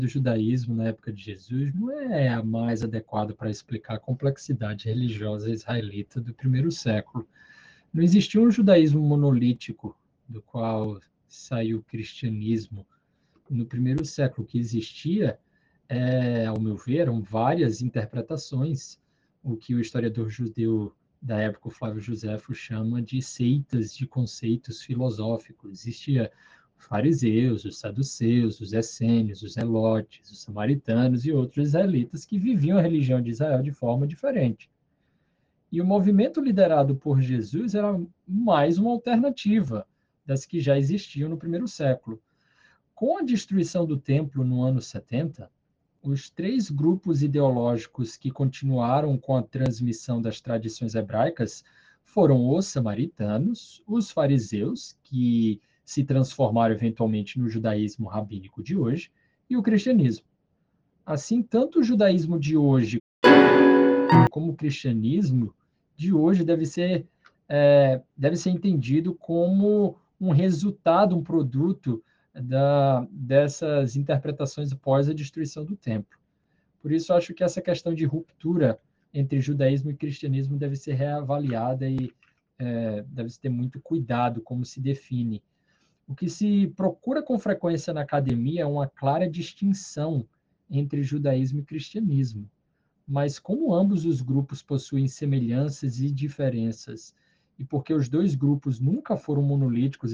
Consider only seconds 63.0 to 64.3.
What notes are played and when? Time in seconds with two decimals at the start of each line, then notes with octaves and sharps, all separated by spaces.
63.24 C#4 D4 F#4 G#4 B4
64.10 B2 E3 A#5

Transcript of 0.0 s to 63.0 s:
do judaísmo na época de Jesus não é a mais adequada para explicar a complexidade religiosa israelita do primeiro século. Não existia um judaísmo monolítico do qual saiu o cristianismo no primeiro século. O que existia, é, ao meu ver, eram várias interpretações, o que o historiador judeu da época, Flávio Josefo, chama de seitas de conceitos filosóficos. Existia os fariseus, os saduceus, os essênios, os elotes, os samaritanos e outros israelitas que viviam a religião de Israel de forma diferente. E o movimento liderado por Jesus era mais uma alternativa das que já existiam no primeiro século. Com a destruição do templo no ano 70, os três grupos ideológicos que continuaram com a transmissão das tradições hebraicas foram os samaritanos, os fariseus, que se transformaram eventualmente no judaísmo rabínico de hoje, e o cristianismo. Assim, tanto o judaísmo de hoje